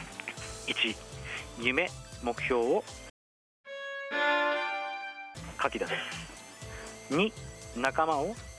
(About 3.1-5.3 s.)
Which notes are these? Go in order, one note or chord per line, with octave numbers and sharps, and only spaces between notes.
C#5
D4 F4
G5